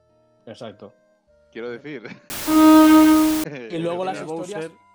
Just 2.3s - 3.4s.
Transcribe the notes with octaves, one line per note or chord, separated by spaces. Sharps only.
D#4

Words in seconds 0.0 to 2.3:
Exacto. Quiero decir.